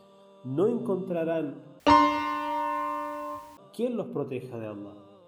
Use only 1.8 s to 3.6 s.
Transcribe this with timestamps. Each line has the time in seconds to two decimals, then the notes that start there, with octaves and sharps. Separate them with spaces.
1.87 D4 A#5 C6